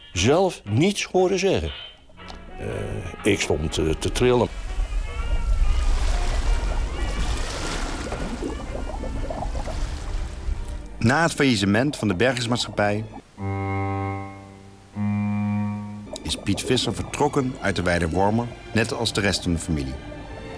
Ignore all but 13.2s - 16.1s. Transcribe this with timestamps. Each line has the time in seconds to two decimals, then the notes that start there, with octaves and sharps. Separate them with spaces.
13.39 G2
14.95 G#2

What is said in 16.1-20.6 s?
is Piet Visser vertrokken uit de Weide Wormer, net als de rest van de familie.